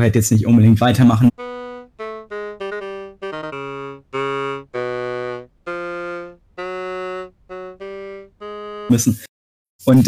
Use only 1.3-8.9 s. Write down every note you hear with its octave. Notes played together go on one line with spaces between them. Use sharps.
B3
A3
G#3
G3
G#3
G3
G3
D#3
D#3
C#3
C#3
B2
F3
F#3
F#3
G3
G#3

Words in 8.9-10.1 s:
müssen. Und